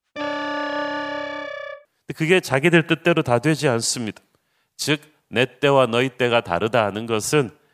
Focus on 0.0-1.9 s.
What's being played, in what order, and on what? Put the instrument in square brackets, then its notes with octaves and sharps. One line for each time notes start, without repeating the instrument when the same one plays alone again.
[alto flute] D4 [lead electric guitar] C#5 D5